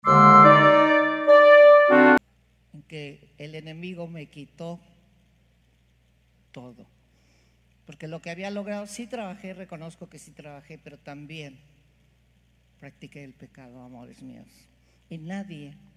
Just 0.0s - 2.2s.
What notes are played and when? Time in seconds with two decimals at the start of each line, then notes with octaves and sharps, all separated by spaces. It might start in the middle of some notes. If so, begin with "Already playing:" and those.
0.05 D#2 D3 G#3 C6 D6 E6
0.44 D#4 D5
1.27 D5
1.89 D3 C4 D4 F4 F#4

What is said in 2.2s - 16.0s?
en que el enemigo me quitó todo. Porque lo que había logrado, sí trabajé, reconozco que sí trabajé, pero también practiqué el pecado, amores míos. Y nadie